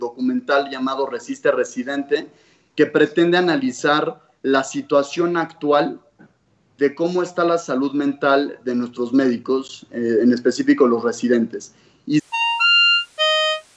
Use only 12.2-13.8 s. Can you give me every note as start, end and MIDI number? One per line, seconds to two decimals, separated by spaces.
12.33 12.55 82
12.60 12.98 89
13.19 13.53 75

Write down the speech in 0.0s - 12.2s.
documental llamado Resiste Residente, que pretende analizar la situación actual de cómo está la salud mental de nuestros médicos, eh, en específico los residentes, y